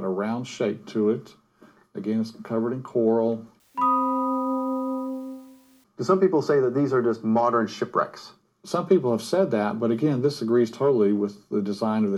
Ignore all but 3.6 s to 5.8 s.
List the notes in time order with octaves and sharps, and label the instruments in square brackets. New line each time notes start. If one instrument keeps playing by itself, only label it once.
[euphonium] C4 [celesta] B5 D#6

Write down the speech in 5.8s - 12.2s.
Some people say that these are just modern shipwrecks. Some people have said that, but again, this agrees totally with the design of the